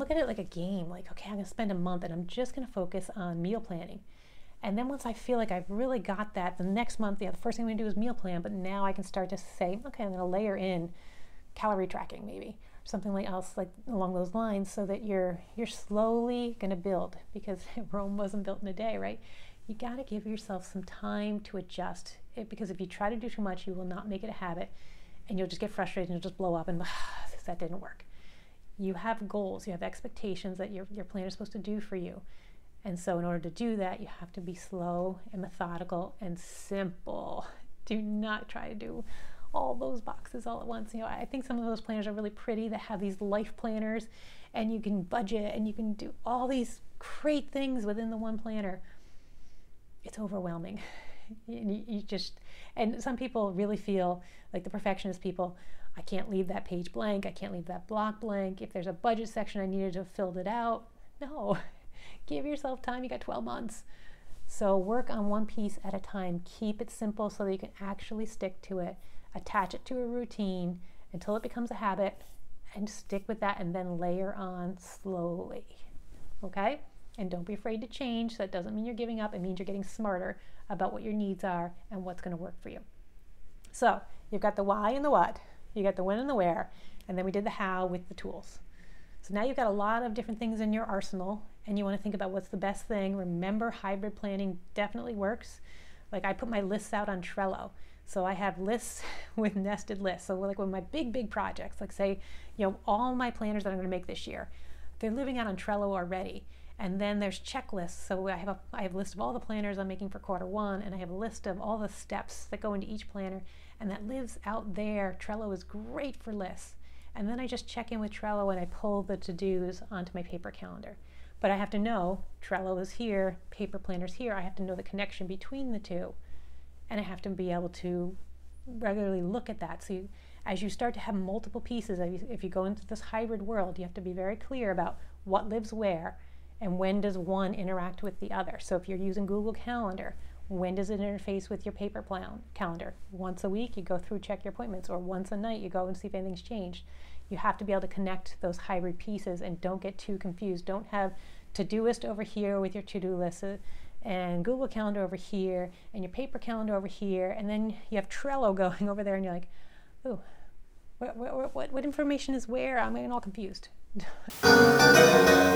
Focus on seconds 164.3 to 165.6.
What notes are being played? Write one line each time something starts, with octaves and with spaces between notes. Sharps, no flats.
C#3 A#3 B3 D4
C#2 D4 A5 D6
F4 B4 C5 D#5 E5 F#5
F#2
F#2 F#3 C5 D#5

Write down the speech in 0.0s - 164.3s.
look at it like a game. Like, okay, I'm to spend a month and I'm just to focus on meal planning. And then once I feel like I've really got that, the next month, yeah, the first thing I'm to do is meal plan. But now I can start to say, okay, I'm to layer in calorie tracking maybe or something like else like along those lines so that you're you're slowly to build because Rome wasn't built in a day right you got to give yourself some time to adjust it because if you try to do too much you will not make it a habit and you'll just get frustrated and you'll just blow up and that didn't work you have goals you have expectations that your, your plan is supposed to do for you and so in order to do that you have to be slow and methodical and simple do not try to do all those boxes all at once. You know, I think some of those planners are really pretty that have these life planners and you can budget and you can do all these great things within the one planner. It's overwhelming. You, you just, and some people really feel like the perfectionist people, I can't leave that page blank. I can't leave that block blank. If there's a budget section, I needed to have filled it out. No, give yourself time. You got 12 months. So work on one piece at a time. Keep it simple so that you can actually stick to it attach it to a routine until it becomes a habit and stick with that and then layer on slowly. Okay? And don't be afraid to change. That doesn't mean you're giving up, it means you're getting smarter about what your needs are and what's going to work for you. So, you've got the why and the what, you got the when and the where, and then we did the how with the tools. So now you've got a lot of different things in your arsenal, and you want to think about what's the best thing. Remember, hybrid planning definitely works. Like I put my lists out on Trello. So I have lists with nested lists. So like with my big, big projects, like say, you know, all my planners that I'm going to make this year, they're living out on Trello already. And then there's checklists. So I have a I have a list of all the planners I'm making for quarter one, and I have a list of all the steps that go into each planner, and that lives out there. Trello is great for lists. And then I just check in with Trello and I pull the to-dos onto my paper calendar. But I have to know Trello is here, paper planners here. I have to know the connection between the two and I have to be able to regularly look at that. So you, as you start to have multiple pieces, if you go into this hybrid world, you have to be very clear about what lives where and when does one interact with the other. So if you're using Google Calendar, when does it interface with your paper plan calendar? Once a week, you go through, check your appointments, or once a night, you go and see if anything's changed. You have to be able to connect those hybrid pieces and don't get too confused. Don't have Todoist over here with your to-do list and Google Calendar over here, and your paper calendar over here, and then you have Trello going over there, and you're like, oh, what, what, what, what information is where? I'm getting all confused.